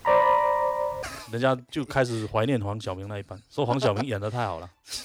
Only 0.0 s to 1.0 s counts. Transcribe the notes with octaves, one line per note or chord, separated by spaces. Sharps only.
C5 D5 A#5 B5